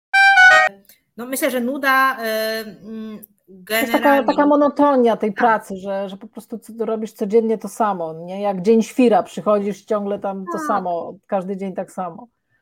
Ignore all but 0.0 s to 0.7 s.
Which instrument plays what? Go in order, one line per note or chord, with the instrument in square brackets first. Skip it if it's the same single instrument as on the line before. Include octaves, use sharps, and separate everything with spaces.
[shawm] G5
F#5
D#5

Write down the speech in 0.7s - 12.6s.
No myślę, że nuda mm, Generalnie... Jest taka, taka monotonia tej pracy, że, że po prostu robisz codziennie to samo, nie? Jak dzień świra, przychodzisz ciągle tam to tak. samo, każdy dzień tak samo.